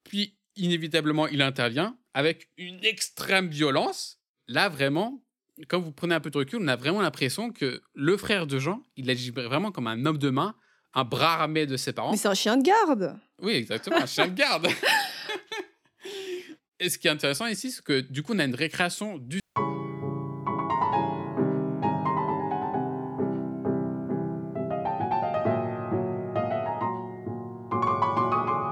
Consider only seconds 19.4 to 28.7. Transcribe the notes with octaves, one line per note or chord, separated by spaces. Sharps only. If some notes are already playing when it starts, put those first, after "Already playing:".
C#3 E3 G3 B5 C#6
C#3 E3 G3
C#3 E3 G3 B5 C#6
B5 C#6
A#5 C6
A5 B5
C#3 E3 G3 G#5 A#5
C3 D#3 G3
C3 D#3 G3 G#5 A#5
A#5 C6
A5 B5
C3 D#3 G3 A5 B5
G#5 A#5
F#5 G#5
G5 A5
C3 D#3 G3 F#5 G#5
C3 E3 G3
C3 E3 G3
C3 E3 G3
C3 E3 G3 E5
D#5 F5
G5 A5
A#2 F#3 F#5 G#5
G5 A5
D#5 F5
D#5
A#2 F#3 E5
A#2 F#3
A#2 F#3 D#5 F5
E5 F#5
G#5 A#5
A#2 F#3 A#5 C6
A#2 F#3
A#2 F#3 C6 D6
C#6
C6 D6
B5 C#6
A#2 F#3 C6 D6
C#6 D#6
C6 D6